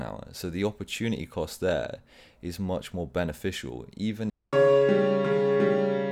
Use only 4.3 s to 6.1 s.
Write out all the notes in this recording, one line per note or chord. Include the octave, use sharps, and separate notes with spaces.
C#3 C#5
G3
C#3
G3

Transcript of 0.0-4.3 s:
hour. So the opportunity cost there is much more beneficial, even